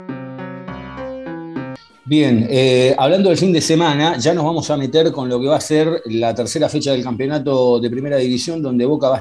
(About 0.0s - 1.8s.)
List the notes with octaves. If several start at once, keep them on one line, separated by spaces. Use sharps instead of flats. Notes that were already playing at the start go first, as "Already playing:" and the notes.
Already playing: F#3
C3
F#3
C2
C4
E3
C3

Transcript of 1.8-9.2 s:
Bien, eh, hablando del fin de semana, ya nos vamos a meter con lo que va a ser la tercera fecha del campeonato de primera división, donde Boca va a